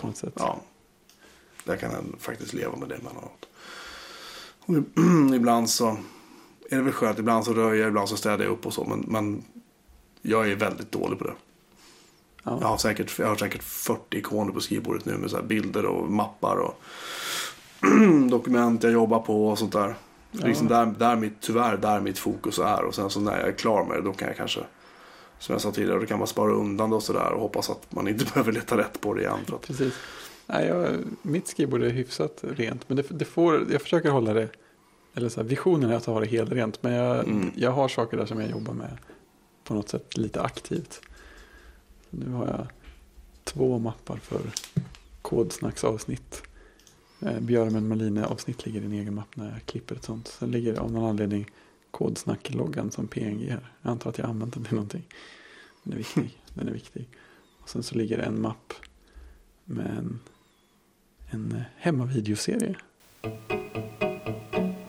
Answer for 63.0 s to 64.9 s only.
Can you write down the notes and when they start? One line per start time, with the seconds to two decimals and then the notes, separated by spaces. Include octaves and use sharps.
63.24 A2
63.50 G#3 D#4 F#4
63.75 A2
64.01 G#3 D#4 F#4
64.27 A2
64.53 F#3 A3 D#4 F#4